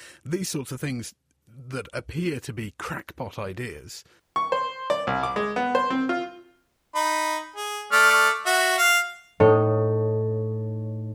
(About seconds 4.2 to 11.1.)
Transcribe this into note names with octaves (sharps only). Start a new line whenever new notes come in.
C#6
C5
D5
C2
D6
G#3
B3
C5
C4
F4
D#4 B5
G#4
A3 D5 F6
F#4 E5
F5
A2 D#4 C#5